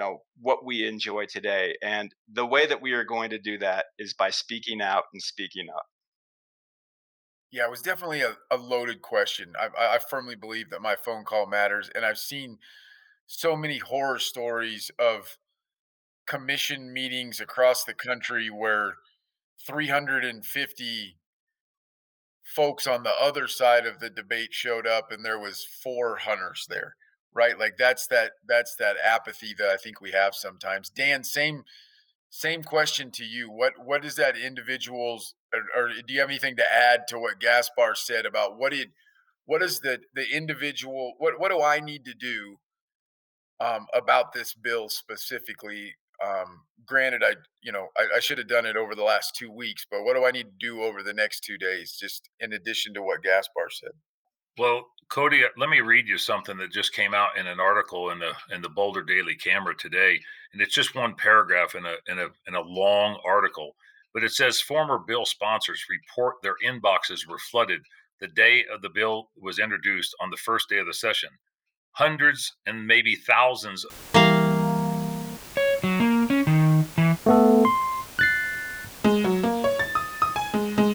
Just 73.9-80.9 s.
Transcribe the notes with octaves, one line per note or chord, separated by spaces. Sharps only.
E3 G3 A#3 F5 A#5
C#5
F#3
A#3
C#4
D#3
E3
A3 B3 A4
C6
F#6 A6 C7
G#3
F#3
A#3
C#5
A6
D#6
D#6
G#5
G#3
G#3